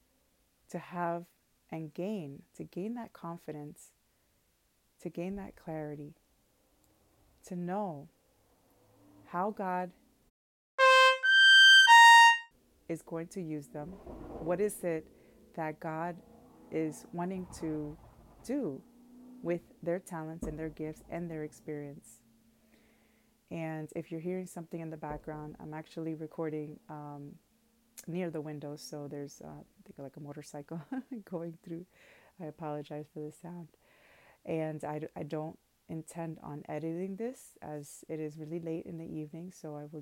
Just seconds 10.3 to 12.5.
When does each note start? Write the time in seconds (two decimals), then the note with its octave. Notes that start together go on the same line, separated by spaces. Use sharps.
10.79 C5
11.25 G6
11.88 A#5